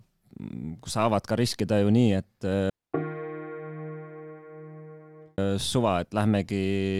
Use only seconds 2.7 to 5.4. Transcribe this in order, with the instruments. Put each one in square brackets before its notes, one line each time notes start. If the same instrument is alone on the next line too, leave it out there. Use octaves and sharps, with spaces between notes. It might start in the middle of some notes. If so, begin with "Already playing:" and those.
[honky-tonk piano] D#3 F4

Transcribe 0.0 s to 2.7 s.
saavad ka riskida ju nii, et